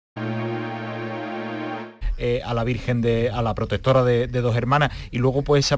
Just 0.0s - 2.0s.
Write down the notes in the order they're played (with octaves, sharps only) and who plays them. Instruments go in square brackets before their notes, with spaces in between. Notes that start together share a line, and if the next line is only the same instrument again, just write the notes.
[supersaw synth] A#2 A3 D#4 F4 C#5 G5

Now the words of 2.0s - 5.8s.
eh, a la Virgen de, a la protectora de, dos hermanas y luego pues esa